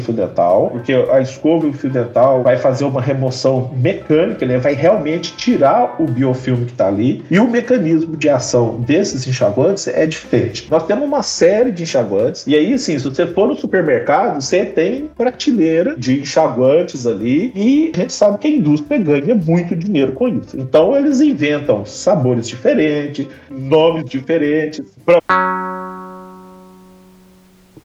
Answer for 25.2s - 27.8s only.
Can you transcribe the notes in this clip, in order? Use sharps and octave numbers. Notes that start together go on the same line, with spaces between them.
F#3 C#4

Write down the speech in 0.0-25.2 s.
o fio dental, porque a escova e o fio dental vai fazer uma remoção mecânica, ele vai realmente tirar o biofilme que está ali e o mecanismo de ação desses enxaguantes é diferente. Nós temos uma série de enxaguantes e aí, assim, se você for no supermercado, você tem prateleira de enxaguantes ali e a gente sabe que a indústria ganha muito dinheiro com isso. Então eles inventam sabores diferentes, nomes diferentes para